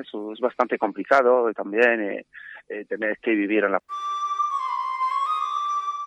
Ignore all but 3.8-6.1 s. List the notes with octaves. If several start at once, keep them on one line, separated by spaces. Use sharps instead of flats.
D6
C#6
C6
B5
C6
C6
C#6
D#6
D6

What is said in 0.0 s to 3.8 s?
eso es bastante complicado también eh, eh, tener que vivir en la